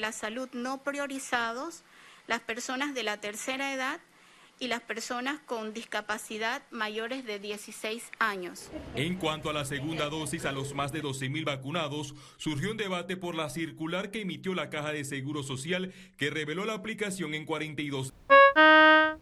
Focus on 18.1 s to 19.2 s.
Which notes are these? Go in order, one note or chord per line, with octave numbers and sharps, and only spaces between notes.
C#5
D#4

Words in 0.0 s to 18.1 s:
la salud no priorizados, las personas de la tercera edad y las personas con discapacidad mayores de 16 años. En cuanto a la segunda dosis a los más de 12.000 vacunados, surgió un debate por la circular que emitió la Caja de Seguro Social que reveló la aplicación en 42